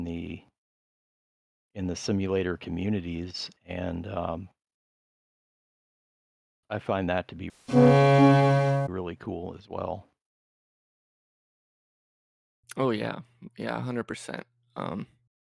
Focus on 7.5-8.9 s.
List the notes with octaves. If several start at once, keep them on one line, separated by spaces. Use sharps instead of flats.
C#3 B3
C#4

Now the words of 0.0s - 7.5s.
the in the simulator communities, and um, I find that to be